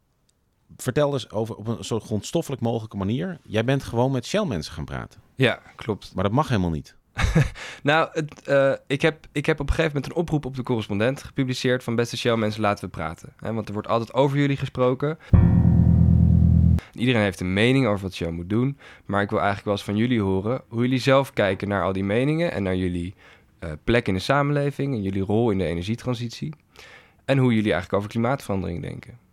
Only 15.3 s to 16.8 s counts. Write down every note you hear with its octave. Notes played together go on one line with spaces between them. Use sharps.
E1 A2 F3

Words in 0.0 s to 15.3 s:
Vertel eens over op een zo grondstoffelijk mogelijke manier. Jij bent gewoon met Shell mensen gaan praten. Ja, klopt. Maar dat mag helemaal niet. nou, het, uh, ik, heb, ik heb op een gegeven moment een oproep op de correspondent gepubliceerd van beste Shell mensen laten we praten. Want er wordt altijd over jullie gesproken.